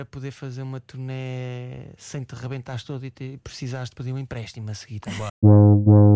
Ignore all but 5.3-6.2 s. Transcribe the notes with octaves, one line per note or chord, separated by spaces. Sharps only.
G#2
G#2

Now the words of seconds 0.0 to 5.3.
poder fazer uma turnê sem te arrebentares todo e te, precisares de pedir um empréstimo a seguir. bom,